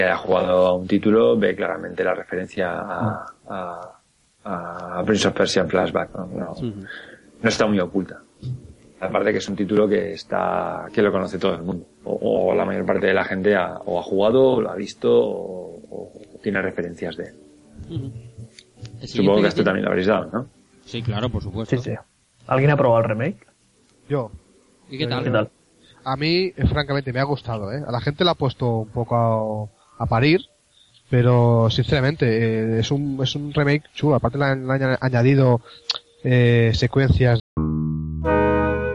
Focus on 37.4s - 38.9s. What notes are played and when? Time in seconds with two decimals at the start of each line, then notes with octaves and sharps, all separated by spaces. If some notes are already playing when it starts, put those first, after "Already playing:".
37.57 D#2
38.25 B2 G#3 D#4 B4